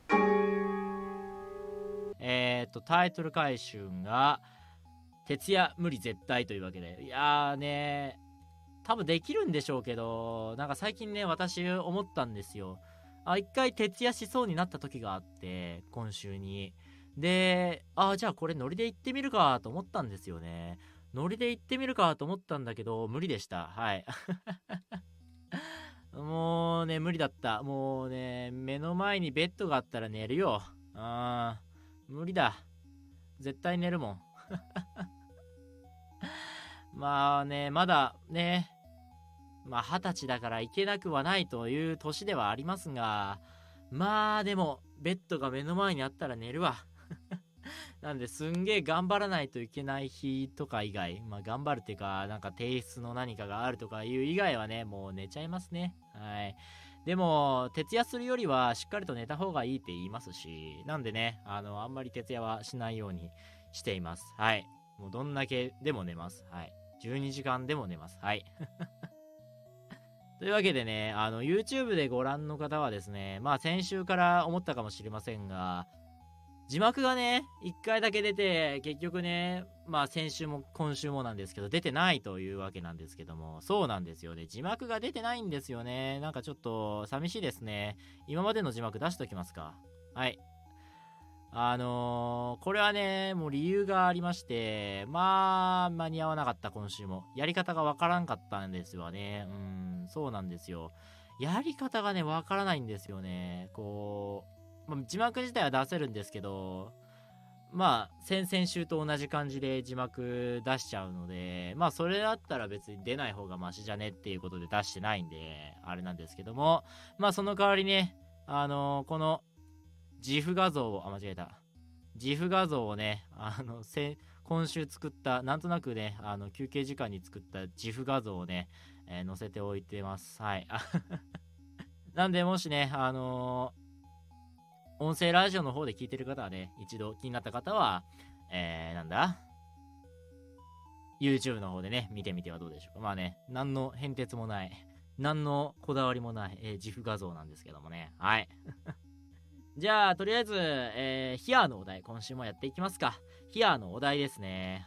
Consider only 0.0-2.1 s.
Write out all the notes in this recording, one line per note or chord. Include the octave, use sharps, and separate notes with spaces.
G3 G#4 G#5 C#6 A#6 D7